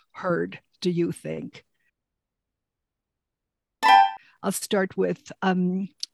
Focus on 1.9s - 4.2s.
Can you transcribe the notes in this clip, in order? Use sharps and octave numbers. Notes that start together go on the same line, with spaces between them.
G5 A5 B5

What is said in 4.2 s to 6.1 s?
I'll start with um,